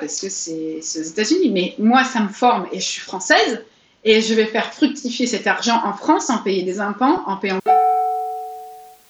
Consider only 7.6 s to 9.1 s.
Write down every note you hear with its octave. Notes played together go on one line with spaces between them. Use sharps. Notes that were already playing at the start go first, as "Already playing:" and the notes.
A4 F#5 G5